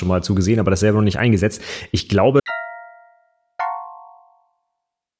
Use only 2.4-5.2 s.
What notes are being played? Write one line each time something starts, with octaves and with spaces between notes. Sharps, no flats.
E5 F5 A#5 F6 A#6 B6
F5 F#5 A5 A#5 C6 C#6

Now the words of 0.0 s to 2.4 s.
schon mal zugesehen, aber das selber noch nicht eingesetzt. Ich glaube,